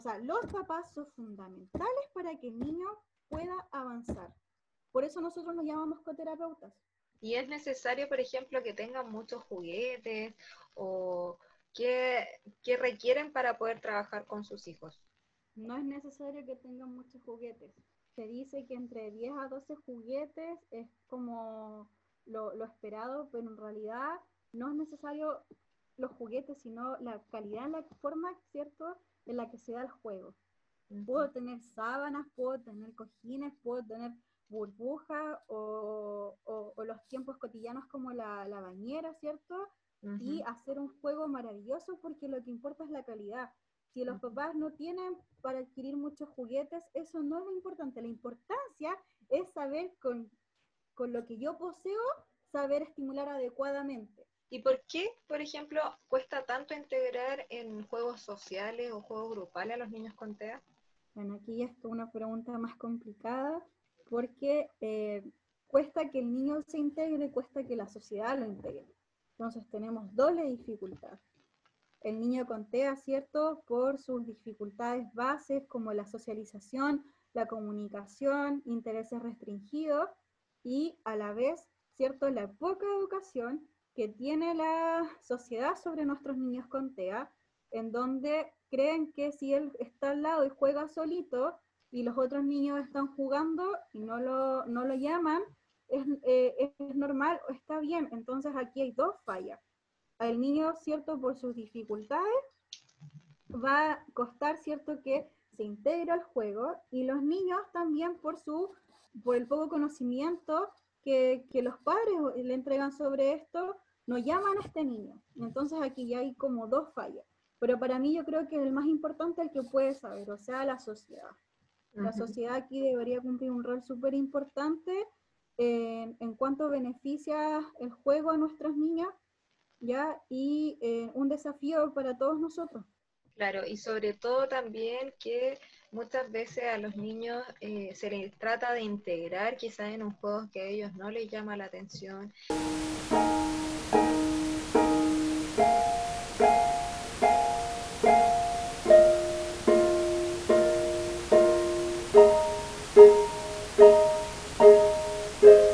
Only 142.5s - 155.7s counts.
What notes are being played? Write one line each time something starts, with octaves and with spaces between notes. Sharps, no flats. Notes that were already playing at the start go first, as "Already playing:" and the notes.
Already playing: D#4 A#4 G#5
D#4 A#4 G#5
D#4 A#4 G#5
D#4 A#4 G#5
A#4 F5 G#5
A#4 F5 G#5
A#4 F5 G#5
A#4 F5 G#5
F4 A#4 D#5
F4 A#4 D#5
F4 A#4 D#5
F4 A#4 D#5
G#4 D#5 A#5
G#4 D#5 A#5
G#4 D#5 A#5
G#4 D#5 A#5
G#4 C5 D#5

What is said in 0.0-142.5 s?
sea, los papás son fundamentales para que el niño pueda avanzar. Por eso nosotros nos llamamos coterapeutas. Y es necesario, por ejemplo, que tengan muchos juguetes o qué, requieren para poder trabajar con sus hijos. No es necesario que tengan muchos juguetes. Se dice que entre 10 a 12 juguetes es como lo, esperado, pero en realidad no es necesario los juguetes, sino la calidad en la forma, ¿cierto?, en la que se da el juego. Puedo tener sábanas, puedo tener cojines, puedo tener burbuja o, los tiempos cotidianos como la, bañera, ¿cierto? Y hacer un juego maravilloso porque lo que importa es la calidad. Si los papás no tienen para adquirir muchos juguetes, eso no es lo importante. La importancia es saber con, con lo que yo poseo, saber estimular adecuadamente. ¿Y por qué, por ejemplo, cuesta tanto integrar en juegos sociales o juegos grupales a los niños con TEA? Bueno, aquí es una pregunta más complicada porque eh, cuesta que el niño se integre, cuesta que la sociedad lo integre. Entonces tenemos doble dificultad. El niño con TEA, ¿cierto? Por sus dificultades bases como la socialización, la comunicación, intereses restringidos y a la vez, ¿cierto? La poca educación que tiene la sociedad sobre nuestros niños con TEA, en donde creen que si él está al lado y juega solito, y los otros niños están jugando y no lo, no lo llaman, es, eh, es normal o está bien. Entonces aquí hay dos fallas. Al niño, ¿cierto? Por sus dificultades, va a costar, ¿cierto? Que se integre al juego y los niños también por su por el poco conocimiento que, que, los padres le entregan sobre esto, no llaman a este niño. Entonces aquí ya hay como dos fallas. Pero para mí yo creo que el más importante es el que puede saber, o sea, la sociedad. La sociedad aquí debería cumplir un rol súper importante en cuanto beneficia el juego a nuestros niños, ¿ya? Y eh, un desafío para todos nosotros. Claro, y sobre todo también que muchas veces a los niños eh, se les trata de integrar quizás en un juego que a ellos no les llama la atención